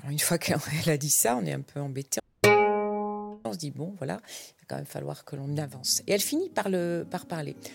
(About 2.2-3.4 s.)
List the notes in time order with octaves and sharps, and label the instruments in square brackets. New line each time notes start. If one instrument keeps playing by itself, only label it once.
[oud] G#3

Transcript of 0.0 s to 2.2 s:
Alors une fois qu'elle a dit ça, on est un peu embêté.